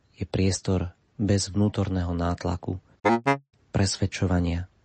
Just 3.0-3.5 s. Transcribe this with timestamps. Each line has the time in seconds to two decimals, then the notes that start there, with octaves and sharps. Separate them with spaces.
3.05 G#2
3.09 A#2
3.27 C#3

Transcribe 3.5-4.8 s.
presvedčovania,